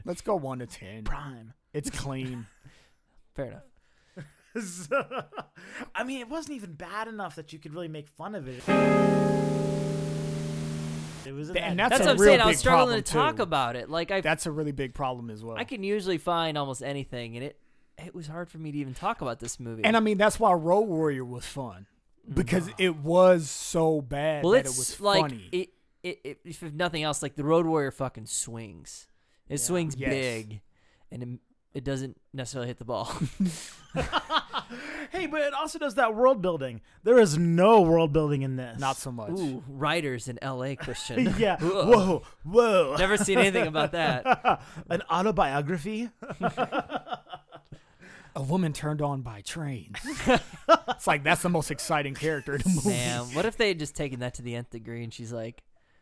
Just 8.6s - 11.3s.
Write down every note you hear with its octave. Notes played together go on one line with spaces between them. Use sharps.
D#2 G3 C4 G#4 A4 D#5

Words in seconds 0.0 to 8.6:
Let's go one to ten. Prime. It's clean. Fair enough. I mean, it wasn't even bad enough that you could really make fun of it.